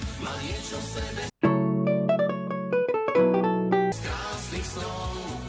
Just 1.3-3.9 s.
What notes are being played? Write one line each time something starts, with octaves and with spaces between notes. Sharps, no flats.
C#3 F#3 A3 E4 C#5
D5
E5
D5
C#5
C#5
B4
B4
A4
C#5
B1 B2 F#3 C#4 E4 B4
G4
A4
G4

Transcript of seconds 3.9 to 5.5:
snov,